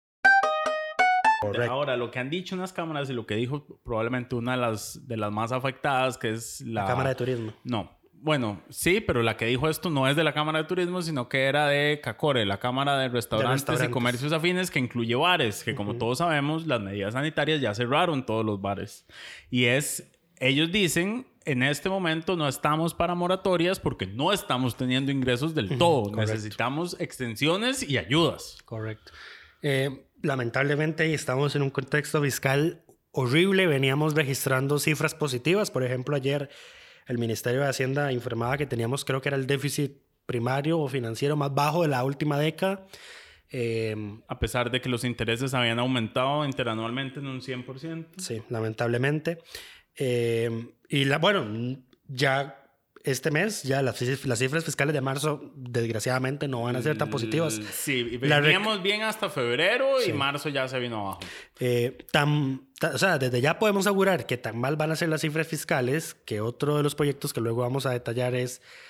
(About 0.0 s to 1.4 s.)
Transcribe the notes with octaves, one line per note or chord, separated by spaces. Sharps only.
G5
D#5
D#5
F#5
A5